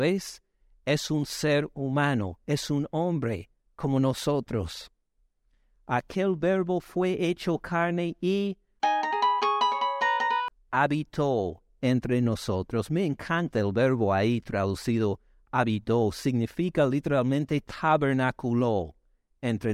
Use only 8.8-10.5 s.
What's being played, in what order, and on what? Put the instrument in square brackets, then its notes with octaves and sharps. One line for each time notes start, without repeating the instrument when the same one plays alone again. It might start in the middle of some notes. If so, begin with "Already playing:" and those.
[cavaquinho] D#4 G#5
A#5
G#4
B5
G#4 C#6
B5
C#5
B5
B4 A#5
A#5
B4